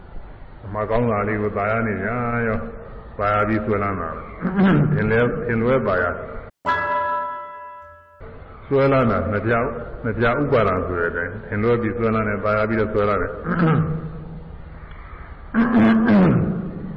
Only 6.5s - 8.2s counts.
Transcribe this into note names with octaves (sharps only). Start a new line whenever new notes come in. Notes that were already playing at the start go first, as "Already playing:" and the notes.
D5 B5 E6 G#6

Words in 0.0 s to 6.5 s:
အမှားကောင်းတာလေးကိုတာယာနေကြရောပါရပြီးဆွဲလာတာသင်လဲသင်လွဲပါရ